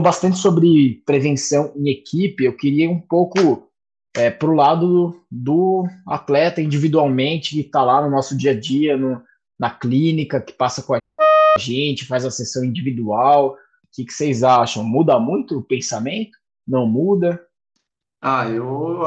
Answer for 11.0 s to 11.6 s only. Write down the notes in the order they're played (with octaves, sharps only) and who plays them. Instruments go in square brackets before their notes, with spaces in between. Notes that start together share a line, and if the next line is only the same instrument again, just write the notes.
[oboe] D#5